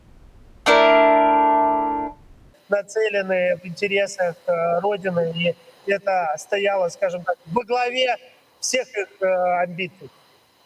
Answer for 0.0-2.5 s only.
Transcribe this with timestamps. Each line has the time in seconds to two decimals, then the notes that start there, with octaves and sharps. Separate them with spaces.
0.66 A3 D4 E4 A#4